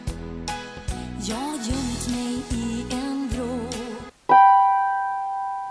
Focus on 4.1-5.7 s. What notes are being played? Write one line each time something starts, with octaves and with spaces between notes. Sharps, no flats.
G5 B5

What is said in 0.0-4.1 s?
Jag gömt mig i en vrå